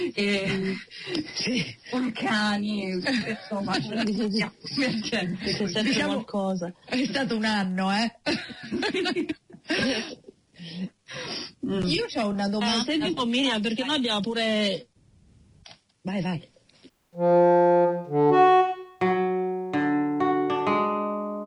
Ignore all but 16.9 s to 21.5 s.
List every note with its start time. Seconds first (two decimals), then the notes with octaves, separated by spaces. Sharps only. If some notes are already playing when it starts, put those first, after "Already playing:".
17.15 F3
18.07 D3
18.30 F#4
19.01 F#3
19.73 D3
20.20 F#4
20.50 D4
20.67 G#3